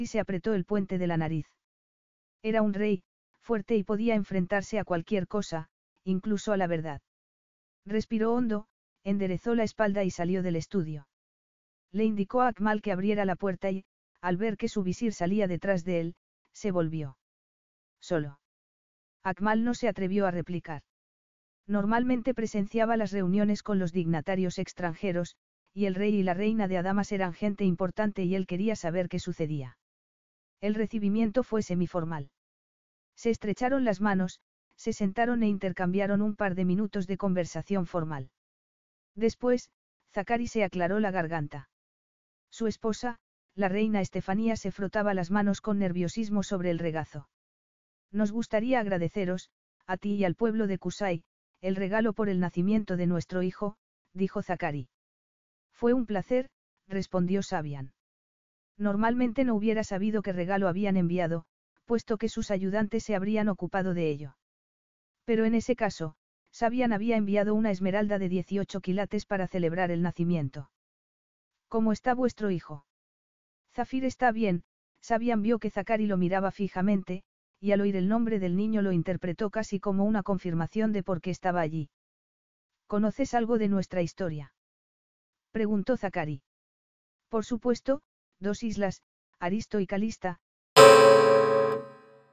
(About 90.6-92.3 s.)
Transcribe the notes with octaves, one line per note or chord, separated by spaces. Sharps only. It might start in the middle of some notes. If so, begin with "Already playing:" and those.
A2 C#3 C4